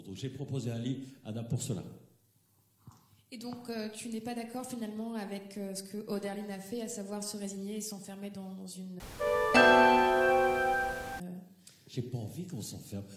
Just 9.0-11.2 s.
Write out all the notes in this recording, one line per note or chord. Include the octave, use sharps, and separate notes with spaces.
A4 B4 D5
B3 F#4 C5 E5 G5 A5 G6